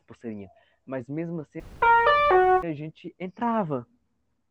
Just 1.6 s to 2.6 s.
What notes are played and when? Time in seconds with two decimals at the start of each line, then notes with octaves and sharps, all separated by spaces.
1.82 A#4
2.06 D5
2.31 F#4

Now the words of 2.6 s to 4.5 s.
a gente entrava.